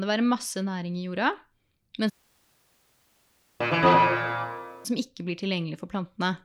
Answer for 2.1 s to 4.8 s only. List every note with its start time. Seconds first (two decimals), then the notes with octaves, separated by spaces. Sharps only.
3.60 A#2
3.71 E3
3.83 E2
3.94 A#2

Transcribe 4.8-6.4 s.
som ikke blir tilgjengelig for plantene.